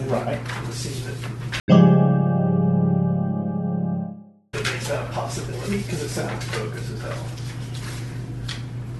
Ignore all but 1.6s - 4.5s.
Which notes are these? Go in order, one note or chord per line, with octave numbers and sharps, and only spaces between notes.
G#2 C#3 F3 G3 G#3 G4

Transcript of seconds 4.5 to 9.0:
that makes that a possibility because it's out of focus as hell.